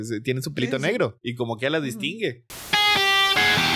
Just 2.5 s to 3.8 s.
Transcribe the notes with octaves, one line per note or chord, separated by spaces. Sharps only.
G#4
G4
G#4 F#5
E2 G4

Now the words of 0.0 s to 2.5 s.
ah. tienen su pelito negro y como que las distingue.